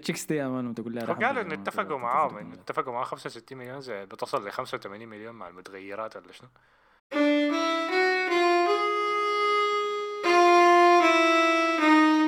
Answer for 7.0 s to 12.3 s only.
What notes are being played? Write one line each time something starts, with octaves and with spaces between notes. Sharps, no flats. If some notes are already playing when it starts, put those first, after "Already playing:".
D4
E4
F#4
F4
G#4
F4
E4
D#4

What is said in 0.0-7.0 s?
chicks دي يا man وتقول لها وقالوا إنه اتفقوا معاهم إنه اتفقوا معاه 65 مليون زي بتصل ل 85 مليون مع المتغيرات ولا شنو.